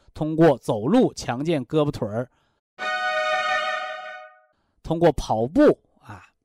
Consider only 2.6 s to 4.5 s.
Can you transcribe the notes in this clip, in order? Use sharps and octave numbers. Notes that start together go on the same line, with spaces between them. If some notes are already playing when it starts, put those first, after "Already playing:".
D#5 F#5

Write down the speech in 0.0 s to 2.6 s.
通过走路强健胳膊腿儿，